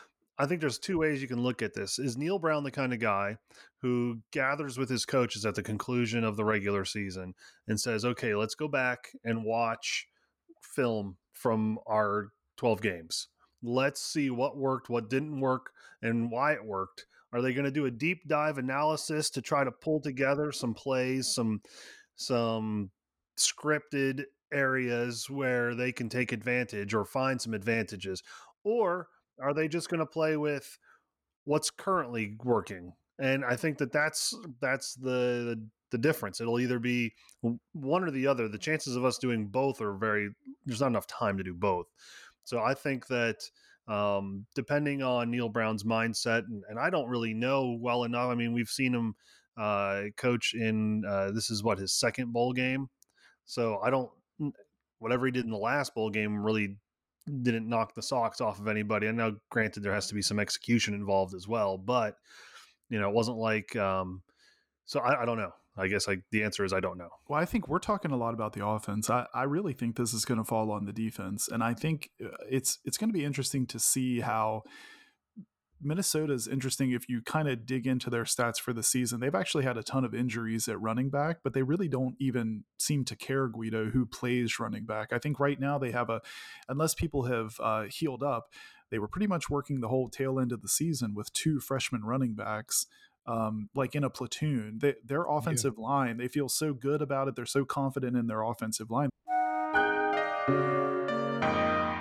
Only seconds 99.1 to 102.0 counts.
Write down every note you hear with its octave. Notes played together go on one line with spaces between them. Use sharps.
D#4 F#5
G#4 G5 F#6 G6
D5 D#5 F5
C#3 F#4
A#3 D5
F2 G#2 D#5 G5